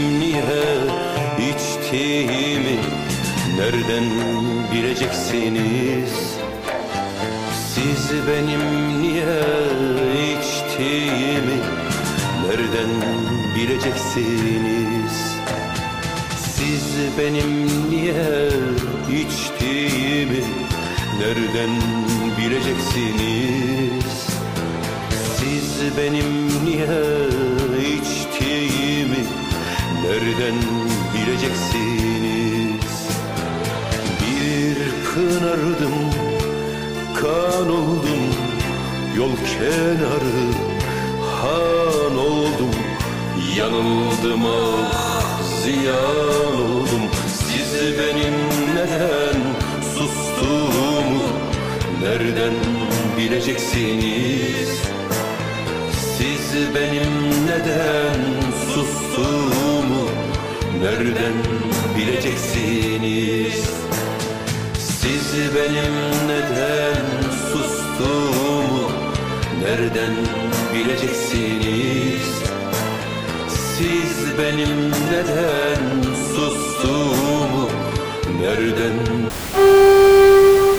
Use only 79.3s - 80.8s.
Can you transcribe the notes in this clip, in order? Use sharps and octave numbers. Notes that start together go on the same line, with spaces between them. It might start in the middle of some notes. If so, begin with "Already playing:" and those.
G4